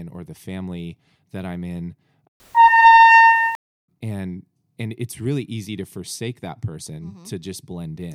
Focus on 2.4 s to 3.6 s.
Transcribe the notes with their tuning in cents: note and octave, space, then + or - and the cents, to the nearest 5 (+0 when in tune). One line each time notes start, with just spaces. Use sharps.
A#5 -40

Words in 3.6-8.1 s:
And and it's really easy to forsake that person to just blend in.